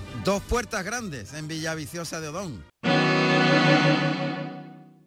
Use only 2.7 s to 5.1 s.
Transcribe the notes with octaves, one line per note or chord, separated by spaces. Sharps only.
D#3 E3 F#3 B3 C#4 F#4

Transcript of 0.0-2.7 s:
dos puertas grandes en Villaviciosa de Odón.